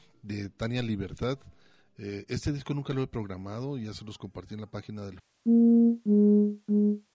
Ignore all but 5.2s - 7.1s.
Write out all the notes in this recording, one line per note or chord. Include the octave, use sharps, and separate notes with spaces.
A#3
G#3
G#3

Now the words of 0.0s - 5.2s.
de Tania Libertad. Eh, este disco nunca lo he programado, ya se los compartí en la página del